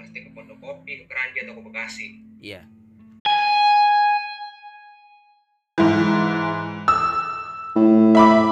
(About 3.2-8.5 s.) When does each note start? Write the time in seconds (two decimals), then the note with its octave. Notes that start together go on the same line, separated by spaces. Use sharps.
3.26 G#5
5.78 G#2 E3
6.88 E6
7.76 A2
8.15 E5 B5 D6